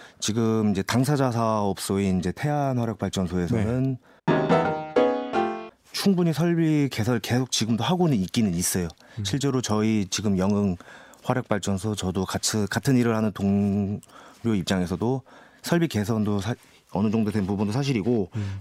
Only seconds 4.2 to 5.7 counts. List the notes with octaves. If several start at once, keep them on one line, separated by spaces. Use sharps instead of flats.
D#2 C3 F#3 G#3 C#4
E2 D#3 B3 E5
D#3
B3 C#4 D#4 G#4 B4
A3 F4 G4